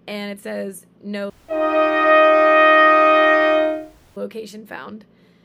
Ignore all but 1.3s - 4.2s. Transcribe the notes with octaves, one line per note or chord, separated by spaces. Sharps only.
D#4 F4 G4 D#5